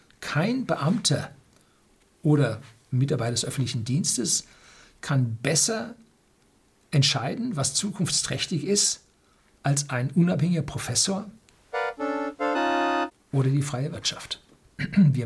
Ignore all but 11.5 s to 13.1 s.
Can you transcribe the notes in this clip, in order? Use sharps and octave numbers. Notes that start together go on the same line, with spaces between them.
A#4 B4 D5 F5 F#5
C#4 D4 A4
D4 A4 C5 F5
C#4 D#4 F4 A5 D#6 F#6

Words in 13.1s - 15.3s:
oder die freie Wirtschaft. Wir